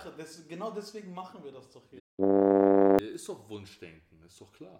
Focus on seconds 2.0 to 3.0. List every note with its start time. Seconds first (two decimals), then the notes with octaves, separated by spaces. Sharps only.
2.20 G2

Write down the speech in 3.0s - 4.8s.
Ja, ist doch Wunschdenken, ist doch klar.